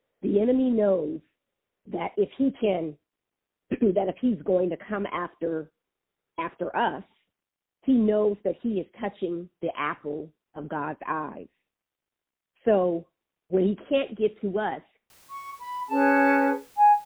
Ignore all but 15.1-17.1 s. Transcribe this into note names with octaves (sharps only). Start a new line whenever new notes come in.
C#6
B5
C#4 G#4 B4 A5
G#5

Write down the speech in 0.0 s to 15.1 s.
the enemy knows that if he can, that if he's going to come after after us, he knows that he is touching the apple of God's eyes. So when he can't get to us,